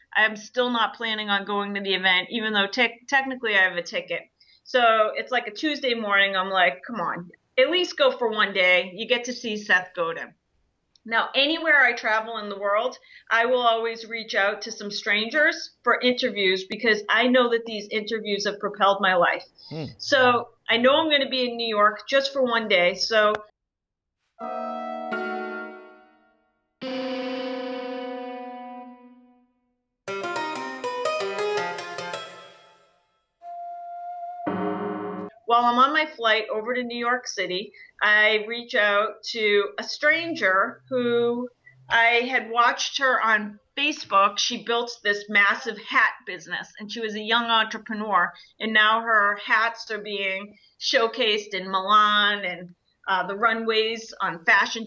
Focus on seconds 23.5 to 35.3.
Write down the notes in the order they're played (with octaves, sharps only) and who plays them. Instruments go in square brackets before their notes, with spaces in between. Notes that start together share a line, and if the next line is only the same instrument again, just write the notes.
[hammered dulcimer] A#3 D#4 [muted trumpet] E5 [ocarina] F#5
[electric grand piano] A3 F#4 F6
[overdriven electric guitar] B3 C4
[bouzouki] G3
F4
D#4
C4
B4
D#5
G3
G#4
F3
F4
F3
E5
[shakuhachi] F5
[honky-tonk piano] A1 G#2 F#3